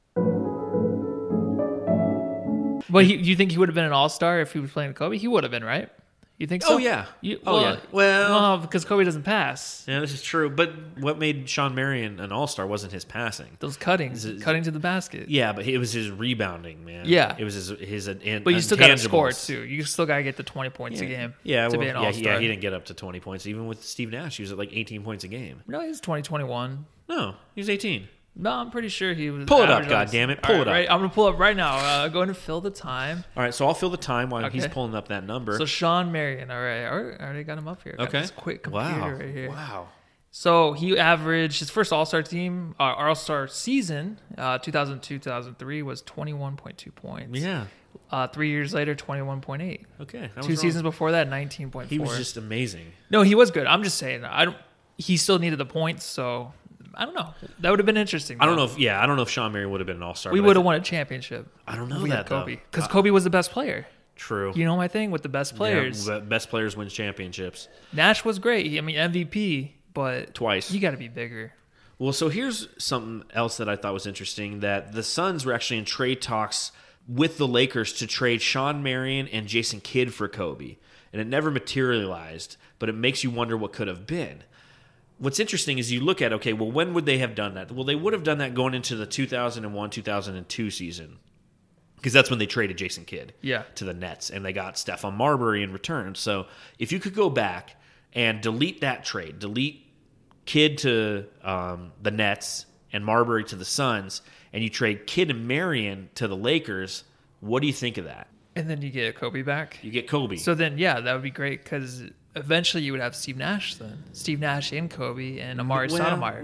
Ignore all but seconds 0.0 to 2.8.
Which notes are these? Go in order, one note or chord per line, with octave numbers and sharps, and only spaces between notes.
G#2 F#3 A3 C#4 B4
G#4
A4
G#2 F#3 A3 C#4 B4
A4
G#2 F#3 A3 C#4 G#4
D5
G#2 F#3 A3 C#4 E5
D3 A3 C#4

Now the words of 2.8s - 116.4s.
But he, you think he would have been an all star if he was playing with Kobe? He would have been, right? You think oh, so? Oh, yeah. You, Oh, yeah. Well- well, because Kobe doesn't pass. Yeah, this is true. But what made Shawn Marion an all star wasn't his passing. Those cuttings, Is it- cutting to the basket. Yeah, but it was his rebounding, man. Yeah. It was his his in, But you still got to score too. You still got to get the twenty points Yeah, a game. yeah, to well, be an yeah, All-Star. yeah. He didn't get up to twenty points. Even with Steve Nash, he was at like eighteen points a game. No, he he's twenty twenty one. No, he was eighteen. No, I'm pretty sure he was. Pull it up, average on- goddammit, pull right, it up. Right, I'm gonna pull up right now. Uh, going to fill the time. All right, so I'll fill the time while he's pulling up that number. So Shawn Marion. All right, I already- got him up here. Got okay. this quick computer wow. right here. Wow. So he averaged his first All Star team, uh, All Star season, uh, 2002 2003, was 21.2 points. Yeah. Uh, three years later, 21.8. Okay. Two wrong. seasons before that, 19.4. He was just amazing. no, he was good. I'm just saying, I don't. He still needed the points, so I don't know. That would have been interesting. I don't know if yeah, I don't know if Shawn Marion would have been an all star. we would have won a championship. I don't know we that Kobe because Uh, Kobe was the best player. True. You know my thing with the best players. Yeah, best players wins championships. Nash was great. I mean MVP, but Twice. You got to be bigger. Well, so here's something else that I thought was interesting that the Suns were actually in trade talks with the Lakers to trade Shawn Marion and Jason Kidd for Kobe. And it never materialized, but it makes you wonder what could have been. What's interesting is you look at, okay, well, when would they have done that? Well, they would have done that going into the 2001 2002 season because that's when they traded Jason Kidd Yeah. to the Nets and they got Stephon Marbury in return. So if you could go back and delete that trade, delete Kidd to um, the Nets and Marbury to the Suns, and you trade Kidd and Marion to the Lakers, what do you think of that? And then you get Kobe back. You get Kobe. So then, yeah, that would be great because eventually you would have Steve Nash then. Steve Nash and Kobe and Amar'e well, Stoudemire.